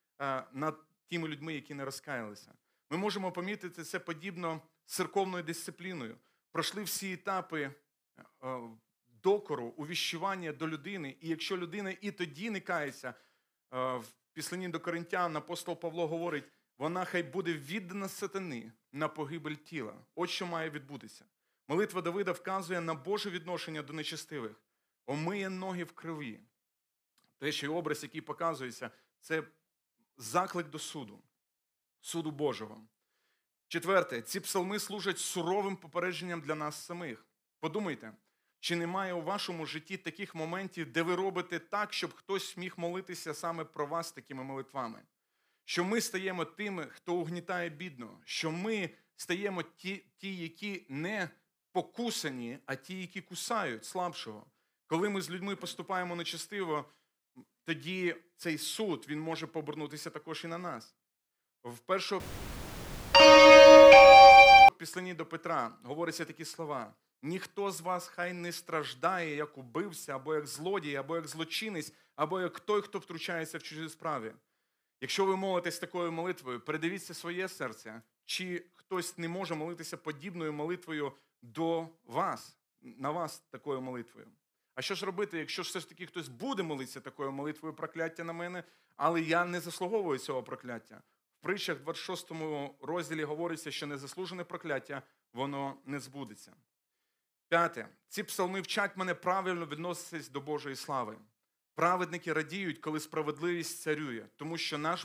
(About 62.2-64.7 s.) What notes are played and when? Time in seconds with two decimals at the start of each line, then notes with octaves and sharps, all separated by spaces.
63.16 C#5 D#5 A#5
63.93 G5